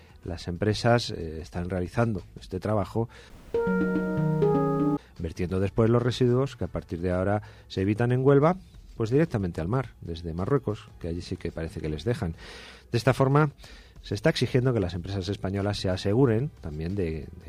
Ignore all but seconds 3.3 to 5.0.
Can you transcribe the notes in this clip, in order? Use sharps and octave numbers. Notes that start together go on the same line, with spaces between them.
A#4
F#3
D#4
D#4
D#3
G#4
C#4
D4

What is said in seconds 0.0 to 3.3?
las empresas eh, están realizando este trabajo